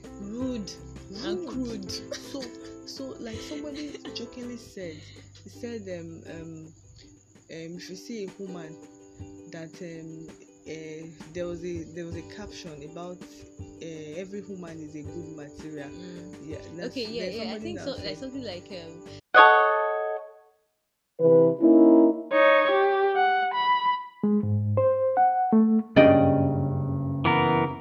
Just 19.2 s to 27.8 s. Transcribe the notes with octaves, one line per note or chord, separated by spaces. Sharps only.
A4 C#5 D#5 F#5
C3 E3 B4
A#3 C#4 D#4 E4
D#4 C#5
G4
F#5
B5
G#3
G#2
C5
F#5
A3
F#1 G2 C#3 D5 D#5 G5
E3 B3 A#4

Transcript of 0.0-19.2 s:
Rude. And crude. so so like somebody jokingly said he said um um um if you see a woman that um uh, there was a there was a caption about uh, every woman is a good material. Mm. yeah okay yeah yeah i think so like something like um